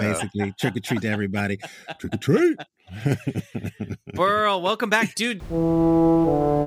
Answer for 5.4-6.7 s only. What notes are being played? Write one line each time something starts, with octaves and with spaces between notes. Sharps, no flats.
E3
D3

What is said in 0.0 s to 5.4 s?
basically. Trick or treat to everybody. Trick or treat. Burl, welcome back, dude.